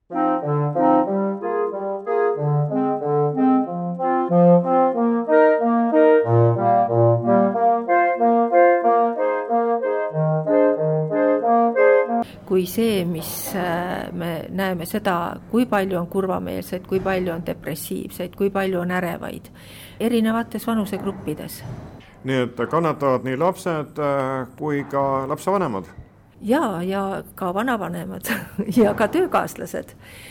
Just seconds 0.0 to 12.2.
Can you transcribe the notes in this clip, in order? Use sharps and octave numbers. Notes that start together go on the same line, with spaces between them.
F3 C4 D#4
D3
F3 C4 D#4
G3
A#3 F4 G#4
G3
A#3 F4 G#4
D3
G#3 C4
D3
G#3 C4
F3
C4 F4
F3
C4 F4
A#3
D#4 A#4
A#3
D#4 A#4
A#2
G3 A#3
A#2
G3 A#3
A#3
F4 C5
A#3
F4 C5
A#3
D#4 G#4 C5
A#3
D#4 G#4 C5
D#3
G#3 D4 G#4 C5
D#3
G#3 D4 G#4 C5
A#3
D4 G#4 C5
A#3